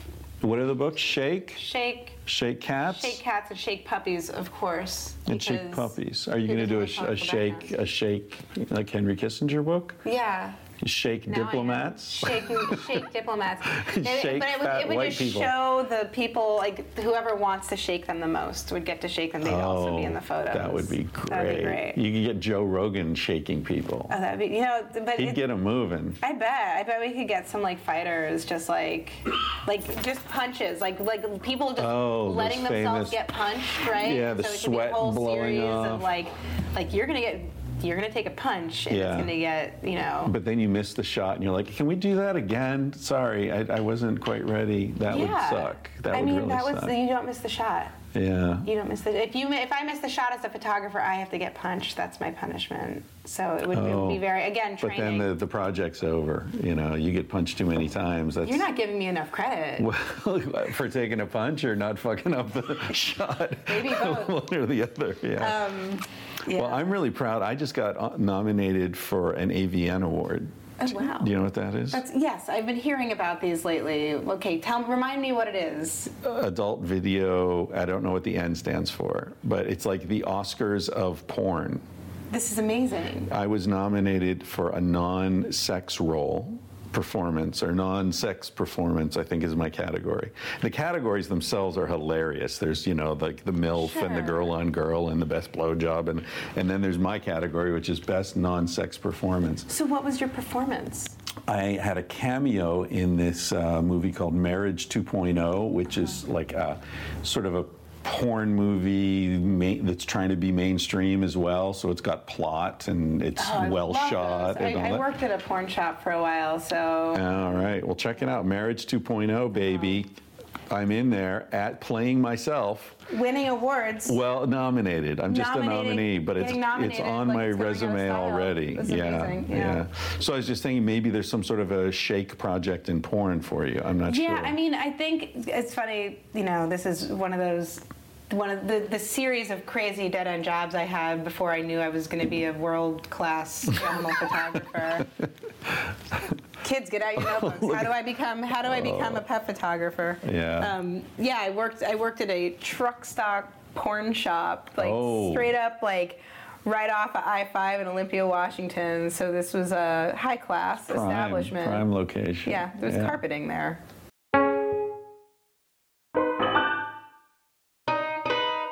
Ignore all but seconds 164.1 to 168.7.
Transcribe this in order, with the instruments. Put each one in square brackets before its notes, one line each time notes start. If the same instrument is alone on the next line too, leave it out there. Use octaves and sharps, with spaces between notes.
[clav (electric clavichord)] C#4 [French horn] G#4
[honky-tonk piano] D#4 B4 C6
A1 C5 D#6 F#7
A5 D6 F#6 G6
[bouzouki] D#4
D#4 B4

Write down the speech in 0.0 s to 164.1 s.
What are the books? Shake, Shake, Shake Cats, Shake Cats, and Shake Puppies, of course. and Shake Puppies. Are you going to do a, doesn't sh- want a Shake, a Shake, like Henry Kissinger book? Yeah. Shake Now Diplomats? Shake diplomats. And- Shake but it would, fat it would just people. show the people, like whoever wants to shake them the most would get to shake them. They'd also be in the oh, photos. Oh, That would be great. That'd be great. You could get Joe Rogan shaking people. Oh, that'd be, you know, but He'd it- get them moving. I bet. I bet we could get some like fighters, just like, like just punches, like like people just Oh, letting themselves famous- get punched, right? Yeah, the so it could be sweat a whole blowing series off. of like, like you're gonna get, you're gonna take a punch, and Yeah. it's gonna get, you know. But then you miss the shot, and you're like, "Can we do that again?" Sorry, I, I wasn't quite ready. That would suck. That I would mean, really that was suck. you don't miss the shot. yeah. You don't miss the if you if I miss the shot as a photographer, I have to get punched. That's my punishment. So it would, it would be very again Oh. But then the, the project's over. You know, you get punched too many times. That's you're not giving me enough credit. well, for taking a punch or not fucking up the shot. Maybe both. One or the other. Yeah. Um, yeah. Well, I'm really proud. I just got uh, nominated for an AVN award. Oh, wow. Do you know what that is? That's yes. I've been hearing about these lately. Okay, tell remind me what it is. adult video. I don't know what the N stands for, but it's like the Oscars of porn. This is amazing. I was nominated for a non sex role performance or non sex performance, I think is my category. The categories themselves are hilarious. There's, you know, like the MILF and the girl on girl and the best blowjob. And, and then there's my category, which is best non sex performance. So, what was your performance? I had a cameo in this uh, movie called Marriage 2.0, which is like a sort of a porn movie that's trying to be mainstream as well. So it's got plot and it's Oh, well shot. I, I worked at a porn shop for a while, so All right. Well, check it out. Marriage 2.0, baby. Uh, I'm in there at playing myself. winning awards. Well, nominated. I'm just a nominee, but it's it's on like my resume already. That's yeah, yeah. So I was just thinking maybe there's some sort of a shake project in porn for you. I'm not yeah, sure. Yeah, I mean, I think it's funny. You know, this is one of those. One of the, the series of crazy dead end jobs I had before I knew I was going to be a world class animal photographer. Kids, get out your notebooks. How do I become? How do I become a pet photographer? Yeah. Um, yeah, I worked. I worked at a truck stock porn shop, like Oh. straight up, like right off of I-5 in Olympia, Washington. So this was a high-class Prime, establishment. prime location. Yeah, there was carpeting there.